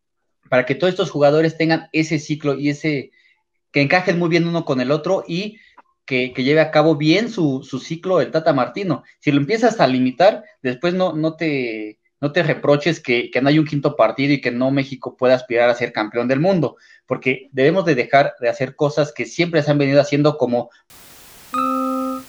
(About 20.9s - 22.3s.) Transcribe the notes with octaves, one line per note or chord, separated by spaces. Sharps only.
C4 D#6 E6